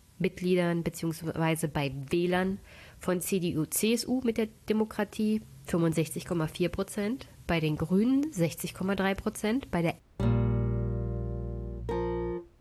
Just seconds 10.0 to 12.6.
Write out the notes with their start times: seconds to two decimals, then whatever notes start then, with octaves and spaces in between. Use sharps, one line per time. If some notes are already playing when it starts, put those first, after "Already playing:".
10.20 A#1 A#2 G3
11.89 F3 A#4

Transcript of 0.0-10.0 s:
Mitgliedern beziehungsweise bei Wählern von CDU, CSU mit der Demokratie 65,4 Prozent, bei den Grünen 60,3 Prozent, bei der